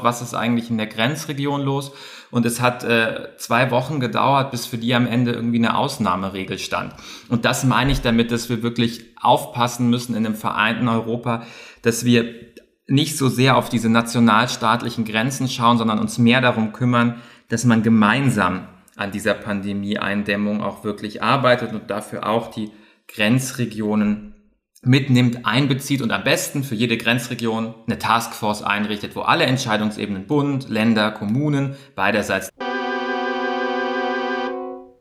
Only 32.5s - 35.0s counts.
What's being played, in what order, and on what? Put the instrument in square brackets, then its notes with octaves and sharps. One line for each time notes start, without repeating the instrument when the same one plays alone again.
[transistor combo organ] B3 G4 [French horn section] C4 F#4 B4